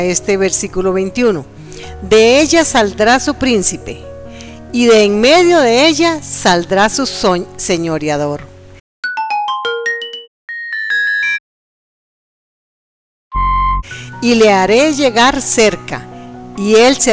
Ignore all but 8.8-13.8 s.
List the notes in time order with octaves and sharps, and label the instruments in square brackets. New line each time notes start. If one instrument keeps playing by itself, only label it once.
[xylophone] F#6
A5
G#5
C6
A#4
A#6
F#7
F#7
[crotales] A#6
A6
G#6
A6
D7
[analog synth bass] F#1 [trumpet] C6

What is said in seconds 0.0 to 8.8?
este versículo 21. De ella saldrá su príncipe, y de en medio de ella saldrá su señoreador.